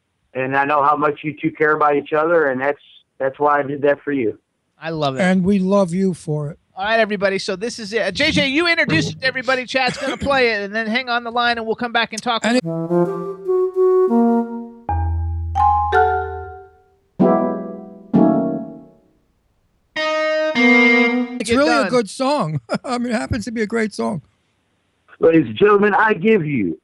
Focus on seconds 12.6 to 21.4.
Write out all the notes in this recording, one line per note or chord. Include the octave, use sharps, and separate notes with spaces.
E3
F3
G4
F#4
F#4
A#3
E2
G5 G#5 C6
G4 A4 F#5 A5 F6 F#6
F#3 G#3 B3 E4 G4
D#3 F#3 A3 A#3 C#4
D#4
A#3 B3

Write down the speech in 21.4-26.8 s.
it's get really done. a good song. I mean, it happens to be a great song. Ladies and gentlemen, I give you